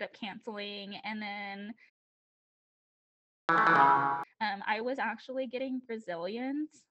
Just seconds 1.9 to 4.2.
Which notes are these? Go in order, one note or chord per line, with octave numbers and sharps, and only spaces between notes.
E3
A3
E3
C#3